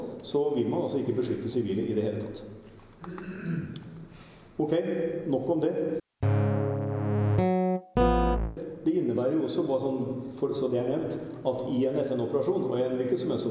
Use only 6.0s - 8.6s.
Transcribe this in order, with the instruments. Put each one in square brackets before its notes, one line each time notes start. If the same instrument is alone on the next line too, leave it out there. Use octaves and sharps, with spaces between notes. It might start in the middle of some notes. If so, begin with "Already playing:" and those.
[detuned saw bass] G#2 [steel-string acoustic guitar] C#3
[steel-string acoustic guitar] F#3
[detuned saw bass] A1 [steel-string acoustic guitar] F3 B3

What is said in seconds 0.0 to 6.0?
så vil man altså ikke beskytte sivile i det hele tatt. Ok, nok om det.